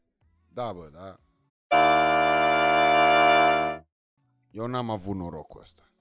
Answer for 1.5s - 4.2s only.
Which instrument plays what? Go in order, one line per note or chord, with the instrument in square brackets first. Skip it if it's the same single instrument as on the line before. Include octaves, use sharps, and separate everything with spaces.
[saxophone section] D#2 E4 D5 F5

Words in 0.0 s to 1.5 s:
da, bă, da,